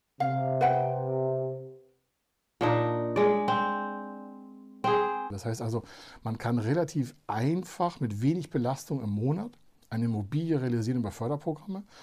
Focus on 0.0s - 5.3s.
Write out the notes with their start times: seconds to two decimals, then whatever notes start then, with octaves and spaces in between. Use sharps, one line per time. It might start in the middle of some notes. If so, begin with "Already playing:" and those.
0.20 C3 F5
0.61 B4 F#5 G5
2.61 A#2 D4 D#4
3.16 G#3 D5
3.48 C4
4.84 C4 G#4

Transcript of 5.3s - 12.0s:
Das heißt also, man kann relativ einfach mit wenig Belastung im Monat eine Immobilie realisieren über Förderprogramme